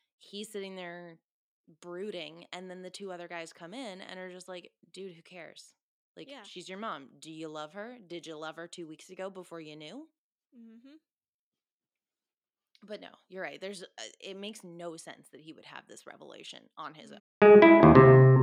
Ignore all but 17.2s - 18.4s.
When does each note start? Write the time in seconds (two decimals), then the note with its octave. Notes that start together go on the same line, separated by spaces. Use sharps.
17.42 G#3
17.62 E4
17.83 D#2
17.95 C3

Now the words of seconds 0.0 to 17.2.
He's sitting there brooding, and then the two other guys come in and are just like, dude, who cares? Like, Yeah. she's your mom. Do you love her? Did you love her two weeks ago before you knew? Mm-hmm. But no, you're right. There's uh, it makes no sense that he would have this revelation on his own.